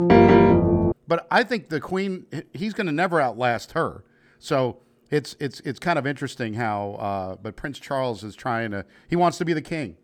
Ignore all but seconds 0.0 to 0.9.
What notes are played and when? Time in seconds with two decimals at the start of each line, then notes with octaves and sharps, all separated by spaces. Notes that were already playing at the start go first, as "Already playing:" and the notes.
Already playing: F3
0.10 G1 G3 A#3
0.28 E3 G3 A#3
0.48 F2
0.67 A3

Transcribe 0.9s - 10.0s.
but I think the Queen, he's going to never outlast her. So it's it's it's kind of interesting how, uh, but Prince Charles is trying to. He wants to be the king.